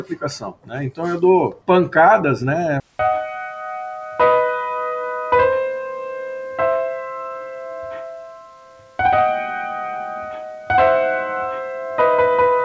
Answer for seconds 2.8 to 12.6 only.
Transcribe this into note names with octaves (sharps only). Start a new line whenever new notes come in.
D#5 F#5
B4 D#5
B4
C5
C5 E5
F#5
G5
D#5 F#5
F#5
C5 E5
B4 D#5
B4
B4